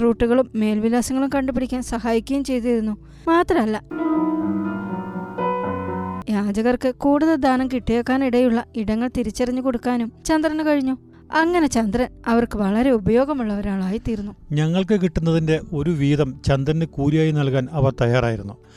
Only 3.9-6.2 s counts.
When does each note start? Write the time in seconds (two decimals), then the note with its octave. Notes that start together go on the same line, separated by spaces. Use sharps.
3.91 D#3 F4
3.98 E4
4.05 D#4
4.12 F#3 E4
4.41 G2
4.65 A#2 F4
4.89 F#3
5.14 F#3
5.38 F#3 B4
5.64 F#2
5.88 F#3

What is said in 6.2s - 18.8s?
യാചകർക്ക് കൂടുതൽ ദാനം കിട്ടിയേക്കാനിടയുള്ള ഇടങ്ങൾ തിരിച്ചറിഞ്ഞു കൊടുക്കാനും ചന്ദ്രന് കഴിഞ്ഞു. അങ്ങനെ ചന്ദ്രൻ അവർക്ക് വളരെ ഉപയോഗമുള്ള ഒരാളായി തീർന്നു ഞങ്ങൾക്ക് കിട്ടുന്നതിന്റെ ഒരു വീതം ചന്ദ്രന് കൂലിയായി നൽകാൻ അവർ തയ്യാറായിരുന്നു.